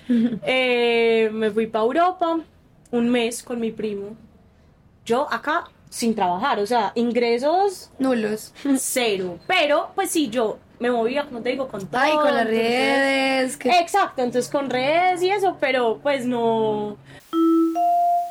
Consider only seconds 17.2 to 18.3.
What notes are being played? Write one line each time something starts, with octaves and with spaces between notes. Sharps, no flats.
E4
F5